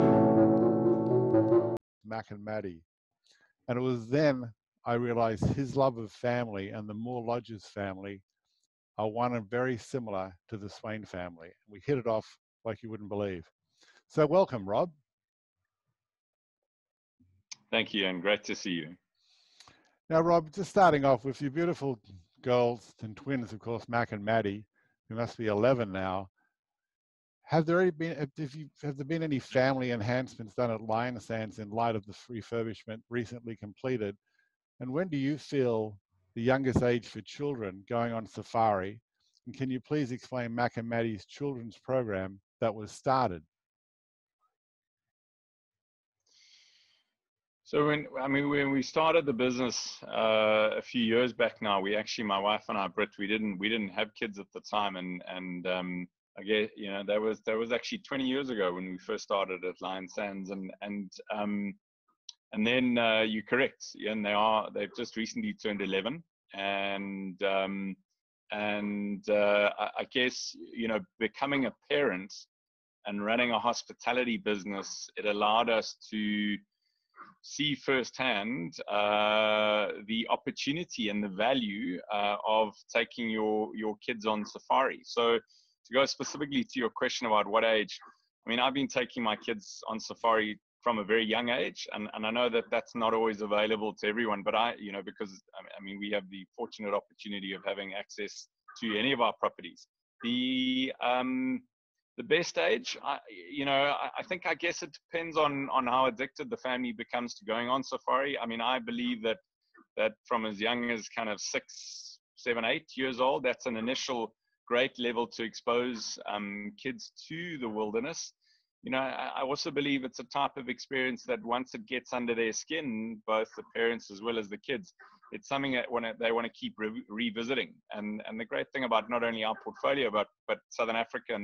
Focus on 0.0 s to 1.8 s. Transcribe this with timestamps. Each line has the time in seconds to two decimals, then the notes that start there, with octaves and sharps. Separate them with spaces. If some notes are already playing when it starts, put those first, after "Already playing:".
Already playing: C3 E3 A3 C#4 F#4
0.11 A2
0.36 A2
0.61 A#2
0.84 A#2
1.10 B2
1.33 A2
1.51 A#2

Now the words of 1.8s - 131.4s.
Mac and Maddie. And it was then I realized his love of family and the More Lodges family are one and very similar to the Swain family. We hit it off like you wouldn't believe. So welcome, Rob. Thank you, and great to see you. Now, Rob, just starting off with your beautiful girls and twins, of course, Mac and Maddie, who must be 11 now. Have there been have, you, have there been any family enhancements done at Lion Sands in light of the refurbishment recently completed? And when do you feel the youngest age for children going on safari. And can you please explain Mac and Maddie's children's program that was started? So when I mean when we started the business uh, a few years back now, we actually my wife and I, Britt, we didn't we didn't have kids at the time, and and um, I guess you know that was that was actually 20 years ago when we first started at Lion Sands, and and um, and then uh, you're correct, and they are they've just recently turned 11, and um, and uh, I, I guess you know becoming a parent and running a hospitality business, it allowed us to see firsthand uh, the opportunity and the value uh, of taking your your kids on safari. So to go specifically to your question about what age, I mean, I've been taking my kids on safari from a very young age and, and i know that that's not always available to everyone but i you know because i mean we have the fortunate opportunity of having access to any of our properties. The um the best age I, you know I, I think i guess it depends on on how addicted the family becomes to going on safari. I mean i believe that that from as young as kind of six seven eight years old that's an initial great level to expose um, kids to the wilderness you know, I also believe it's a type of experience that once it gets under their skin, both the parents as well as the kids, it's something that when they want to keep re- revisiting. And and the great thing about not only our portfolio but but Southern Africa and